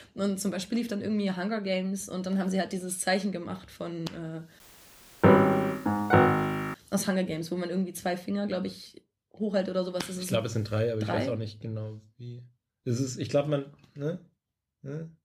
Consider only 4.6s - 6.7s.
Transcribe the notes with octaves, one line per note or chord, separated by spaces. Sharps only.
G#1 G3 C#4 B4 B5
G#2
G#1 F#5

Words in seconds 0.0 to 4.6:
Und zum Beispiel lief dann irgendwie Hunger Games und dann haben sie halt dieses Zeichen gemacht von äh,